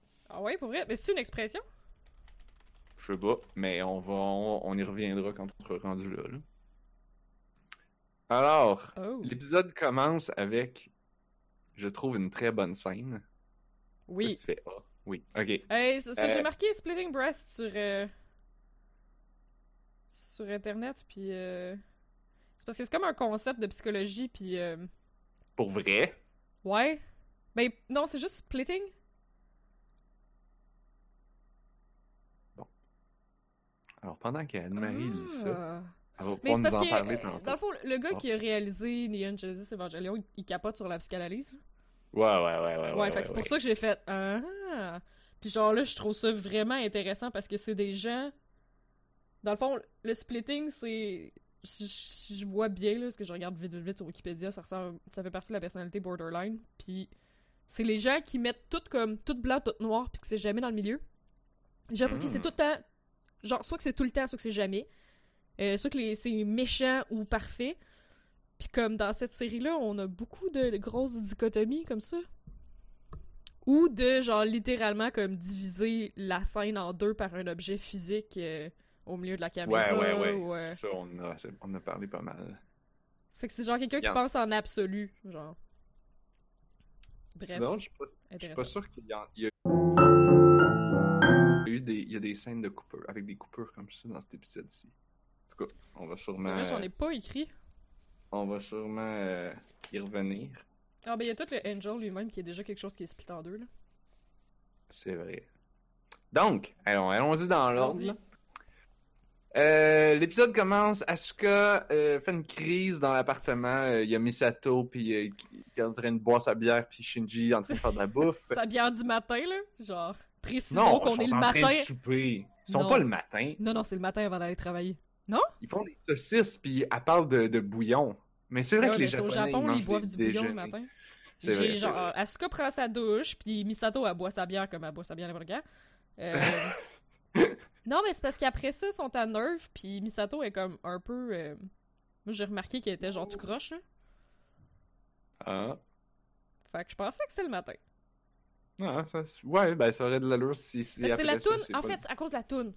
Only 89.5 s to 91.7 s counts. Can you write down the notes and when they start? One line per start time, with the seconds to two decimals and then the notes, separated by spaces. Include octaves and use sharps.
89.65 F2 E3
89.97 F2 D3 F3 E6
90.28 F2 D3 F3
90.59 A2 E3 F6
90.91 G2 E3
91.22 E2 C3 F3 G6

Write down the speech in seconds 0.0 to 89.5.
Ah ouais, pour vrai? Mais c'est une expression? Je sais pas, mais on va, on, on y reviendra quand on sera rendu là. là. Alors, Oh. l'épisode commence avec, je trouve, une très bonne scène. Là, Oui. tu fais, ah, oui, ok. Hey, Euh, j'ai marqué Splitting Breast sur... euh, sur Internet, puis... euh, C'est parce que c'est comme un concept de psychologie, puis... euh, Pour vrai, Ouais. Ben, non, c'est juste Splitting. Alors pendant qu'Anne-Marie lit ça, Ah. elle va pouvoir nous parce en que, parler euh, tantôt. dans le fond, le gars Ah. qui a réalisé Neon Genesis Evangelion, il, il capote sur la psychanalyse. Ouais, ouais, ouais, ouais. Ouais, ouais, fait que c'est ouais, pour ça que j'ai fait ah. Puis genre là, je trouve ça vraiment intéressant parce que c'est des gens. Dans le fond, le splitting, c'est. Si si je vois bien là, ce que je regarde vite vite vite sur Wikipédia, ça ressemble, ça fait partie de la personnalité borderline. Puis c'est les gens qui mettent tout comme tout blanc, tout noir, puis que c'est jamais dans le milieu. J'ai l'impression que c'est Mm. tout le temps, genre soit que c'est tout le temps, soit que c'est jamais. Euh, soit que c'est méchant ou parfait. Puis comme dans cette série-là, on a beaucoup de, de grosses dichotomies comme ça. Ou de, genre, littéralement, comme diviser la scène en deux par un objet physique euh, au milieu de la Ouais, caméra. ouais, ouais. ou, euh, Ça, on a, on a parlé pas mal. Fait que c'est genre quelqu'un qui pense en absolu, genre. Bref, drôle, je suis pas, je suis pas sûr qu'il y, a- il y a